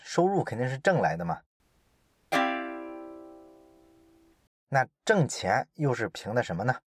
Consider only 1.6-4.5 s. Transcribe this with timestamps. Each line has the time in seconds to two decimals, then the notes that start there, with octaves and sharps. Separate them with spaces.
2.32 C4 E4 G4 D5 F5 G5